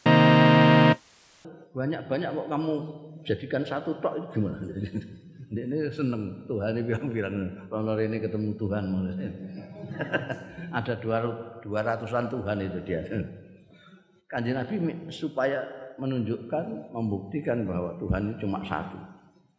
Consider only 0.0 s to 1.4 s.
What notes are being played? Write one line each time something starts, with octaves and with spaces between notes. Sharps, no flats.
C3 D#3 A#3